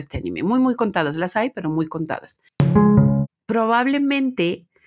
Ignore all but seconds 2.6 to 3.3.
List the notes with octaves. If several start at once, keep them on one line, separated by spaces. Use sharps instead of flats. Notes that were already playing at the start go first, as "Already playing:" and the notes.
Already playing: C#3 F3
G#3
C#3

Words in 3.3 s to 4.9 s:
Probablemente